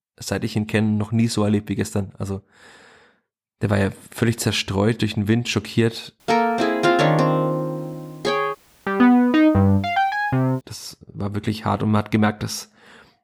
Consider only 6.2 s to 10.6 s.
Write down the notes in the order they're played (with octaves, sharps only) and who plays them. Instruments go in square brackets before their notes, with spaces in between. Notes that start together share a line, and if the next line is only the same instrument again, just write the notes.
[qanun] A#3 A4 A#4
C4 E4 G#4
C4 F4 F5
D#3 C#4 D4 C#5
C4
G#4 C#5 G5
[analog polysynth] G3
B3
D#4
G2
F5
G5
G#5
C3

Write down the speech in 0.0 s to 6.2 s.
seit ich ihn kenne, noch nie so erlebt wie gestern. Also der war ja völlig zerstreut durch den Wind, schockiert.